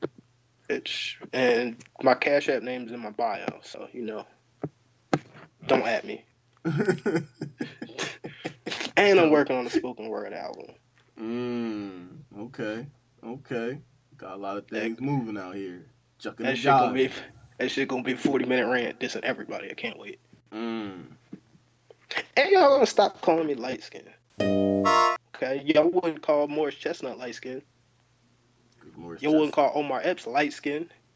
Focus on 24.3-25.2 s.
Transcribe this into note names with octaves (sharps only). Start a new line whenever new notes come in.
G2 D#5
F4 A#4 E5 C#6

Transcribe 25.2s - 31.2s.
Okay? Y'all wouldn't call Morris Chestnut light skin. Cause Morris You wouldn't call Omar Epps light skin,